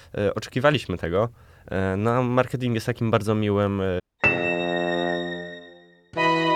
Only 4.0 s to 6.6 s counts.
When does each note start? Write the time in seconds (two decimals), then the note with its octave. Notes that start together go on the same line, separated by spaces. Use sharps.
4.24 F2 A#6 E7
6.16 E3 F#4 D#5 B5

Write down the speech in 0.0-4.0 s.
e, oczekiwaliśmy tego. No, a marketing jest takim bardzo miłym,